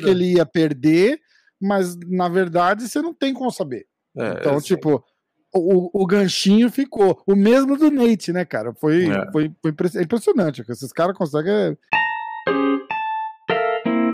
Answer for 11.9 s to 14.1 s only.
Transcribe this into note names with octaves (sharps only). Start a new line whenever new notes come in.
A5 A#5
C#4 G4 G#4 C5
A5
A4 A#4 E5 F5
A#3 C4 E4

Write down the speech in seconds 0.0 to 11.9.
que ele ia perder, mas na verdade você não tem como saber. É, Então, tipo, o, o ganchinho ficou. O mesmo do Nate, né, cara? Foi, É. foi, foi é impressionante. que Esses caras conseguem.